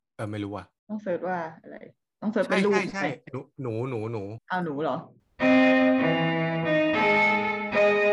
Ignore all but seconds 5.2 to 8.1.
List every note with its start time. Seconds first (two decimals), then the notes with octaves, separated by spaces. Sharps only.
5.39 C4 D#5
5.98 E3
6.64 D#4
6.93 G#3 A4
7.71 G#3 D#5